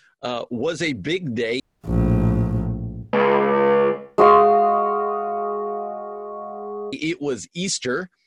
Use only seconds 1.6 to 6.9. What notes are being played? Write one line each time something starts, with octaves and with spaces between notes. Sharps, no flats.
A#1 A2
C#2
G#3 F#4 D#5 F5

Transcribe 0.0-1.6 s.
uh, was a big day.